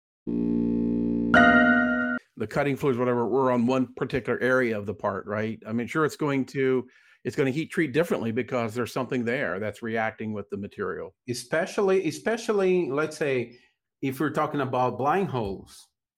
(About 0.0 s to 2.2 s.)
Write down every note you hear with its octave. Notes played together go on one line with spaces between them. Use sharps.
A#1
B3 D#5 F5 F6 F#6 A#6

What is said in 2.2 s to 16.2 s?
the cutting fluids whatever were on one particular area of the part right? I mean sure it's going to it's going to heat treat differently because there's something there that's reacting with the material especially especially let's say if we're talking about blind holes